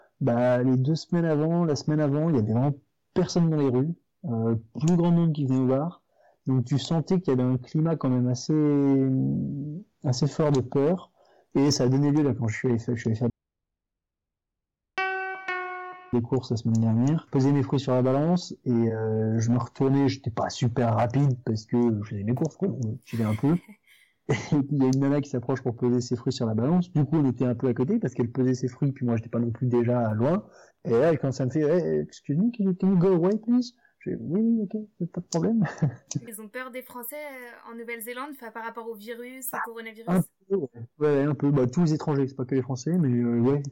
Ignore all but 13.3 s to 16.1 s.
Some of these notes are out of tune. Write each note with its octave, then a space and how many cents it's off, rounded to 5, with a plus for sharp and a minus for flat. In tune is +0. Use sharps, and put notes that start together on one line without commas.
F#4 +45
F#4 -25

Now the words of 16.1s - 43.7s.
des courses la semaine dernière, poser mes fruits sur la balance et euh, je me retournais, j'étais pas super rapide parce que je faisais mes courses quoi, je vais un peu. il y a une nana qui s'approche pour peser ses fruits sur la balance. Du coup, on était un peu à côté parce qu'elle pesait ses fruits, puis moi, j'étais pas non plus déjà loin. Et là, quand ça me fait, hey, excuse me, can you go away, please? Oui, oui, ok, pas de problème. Ils ont peur des Français euh, en Nouvelle-Zélande par rapport au virus, au ah, coronavirus un peu, ouais. un peu. Bah, tous les étrangers, c'est pas que les Français, mais euh, ouais.